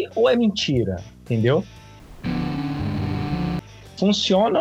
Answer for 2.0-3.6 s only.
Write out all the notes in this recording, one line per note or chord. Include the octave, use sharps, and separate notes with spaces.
D1 D3 E3 F3 B3
C#4
D2 G2 G#3
F#2 A#2 G3
C#2 F3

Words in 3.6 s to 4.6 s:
Funciona